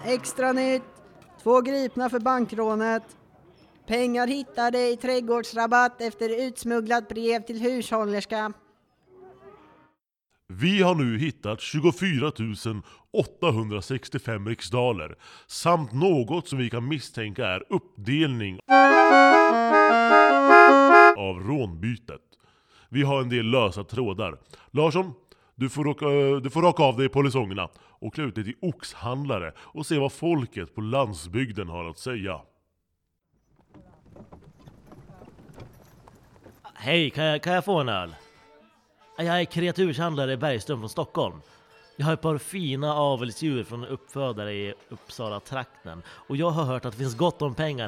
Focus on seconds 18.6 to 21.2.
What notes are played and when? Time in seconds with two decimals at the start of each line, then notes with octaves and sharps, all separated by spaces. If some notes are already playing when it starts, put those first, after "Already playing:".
18.70 C#4 G5
18.83 G#5
18.90 E4 G#4
18.96 G5
19.10 C#4 F#5
19.30 E4 G#4
19.50 A#3
19.70 D#4 G#4
19.89 A#3 F5
20.10 D#4 G#4
20.29 C#4
20.49 F4 G#4
20.68 C#4
20.89 F4 G#4